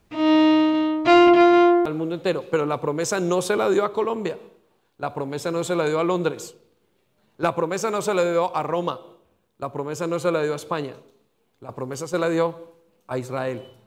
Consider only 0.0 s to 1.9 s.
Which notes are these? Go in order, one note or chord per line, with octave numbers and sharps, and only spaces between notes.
D#4
F4
F4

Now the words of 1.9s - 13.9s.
el mundo entero. Pero la promesa no se la dio a Colombia, la promesa no se la dio a Londres, la promesa no se la dio a Roma, la promesa no se la dio a España, la promesa se la dio a Israel.